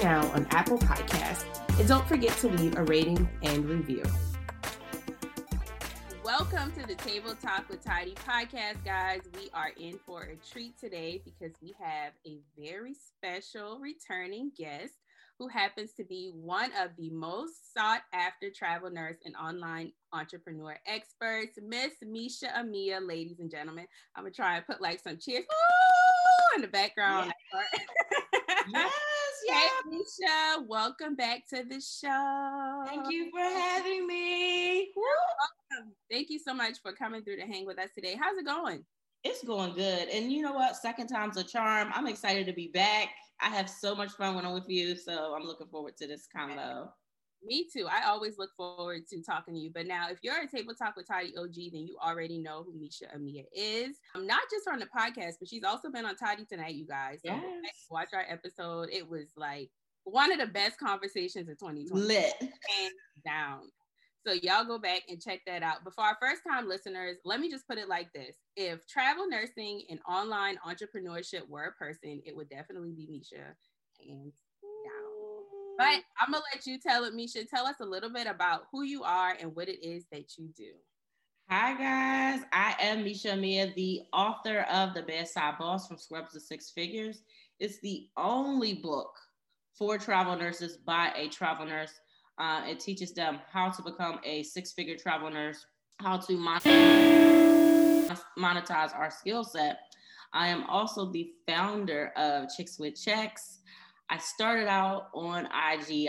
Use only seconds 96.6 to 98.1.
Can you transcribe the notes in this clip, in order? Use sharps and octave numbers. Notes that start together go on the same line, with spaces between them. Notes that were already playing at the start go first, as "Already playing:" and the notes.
D4 E4 C#5